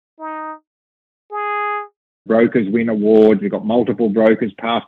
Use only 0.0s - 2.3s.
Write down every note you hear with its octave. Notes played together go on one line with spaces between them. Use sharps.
D#4
G#4